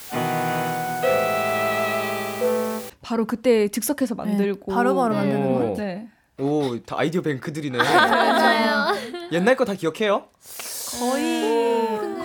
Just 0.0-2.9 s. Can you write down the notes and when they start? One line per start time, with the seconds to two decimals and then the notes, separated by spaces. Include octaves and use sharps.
0.11 B2 D#3 E3 F#5
1.03 A2 G#3 G4 B4 C5 E5
2.41 A3 B4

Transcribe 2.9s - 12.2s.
바로 그때 즉석해서 만들고 바로바로 네. 만드는 오. 거예요. 네. 오, 다 아이디어 뱅크들이네. 맞아요. 옛날 거다 기억해요? 거의.